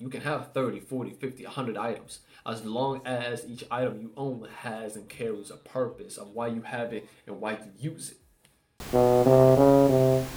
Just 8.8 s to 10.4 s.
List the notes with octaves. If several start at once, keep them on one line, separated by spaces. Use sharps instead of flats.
B2
C3
C#3
C3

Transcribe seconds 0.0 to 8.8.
You can have 30, 40, 50, 100 items as long as each item you own has and carries a purpose of why you have it and why you use it.